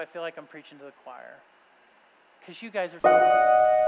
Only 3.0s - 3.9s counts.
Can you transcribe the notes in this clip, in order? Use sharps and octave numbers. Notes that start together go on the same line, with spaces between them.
D#5 F#5